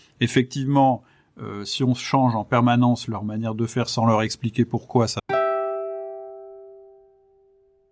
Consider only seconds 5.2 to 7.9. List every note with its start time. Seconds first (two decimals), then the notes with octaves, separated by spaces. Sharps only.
5.29 G4 E5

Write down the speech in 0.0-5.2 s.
effectivement, euh, si on change en permanence leur manière de faire sans leur expliquer pourquoi ça